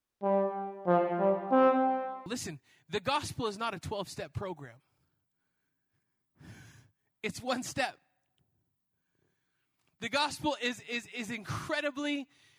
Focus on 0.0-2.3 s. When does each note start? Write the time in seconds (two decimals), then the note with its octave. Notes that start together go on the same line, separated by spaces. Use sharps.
0.23 G3
0.87 F3
1.20 G3
1.51 C4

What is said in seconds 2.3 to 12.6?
Listen, the gospel is not a 12 step program, it's one step. The gospel is, is, is incredibly,